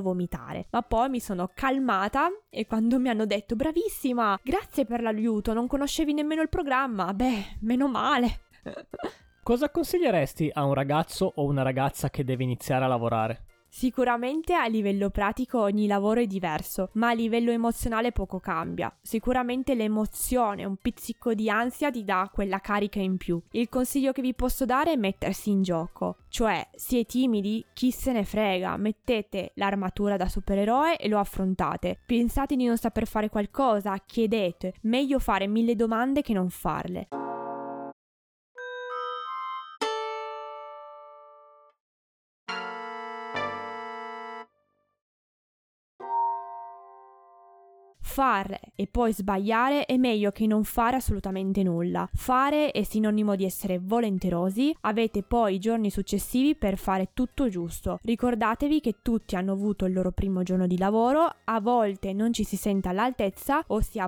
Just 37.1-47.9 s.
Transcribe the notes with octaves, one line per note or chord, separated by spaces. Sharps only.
C#3 F3 A#3
B4 G6
D#6 E6
C6
A4 D5
F#3 A#3 A4 B5 F6
G1 D5
G4 C5 F5 A#5